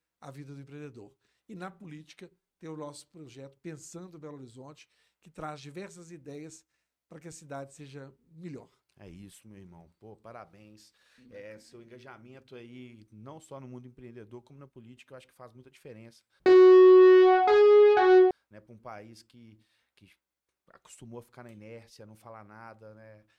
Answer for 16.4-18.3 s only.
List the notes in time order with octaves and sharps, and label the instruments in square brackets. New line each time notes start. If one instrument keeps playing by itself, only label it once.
[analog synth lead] F#4
G#4
F#4